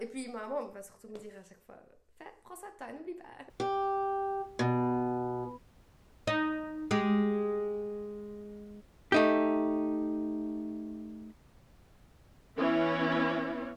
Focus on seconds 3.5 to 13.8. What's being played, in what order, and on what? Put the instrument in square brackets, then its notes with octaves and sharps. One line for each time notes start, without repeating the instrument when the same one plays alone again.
[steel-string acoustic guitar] G4
B2
[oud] D#4
G#3 G4
[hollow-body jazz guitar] A3 D#4 G4
[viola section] E3 B3 C#4 E4